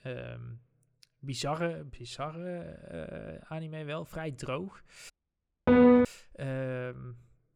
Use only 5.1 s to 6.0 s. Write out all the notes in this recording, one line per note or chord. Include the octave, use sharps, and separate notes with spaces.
B3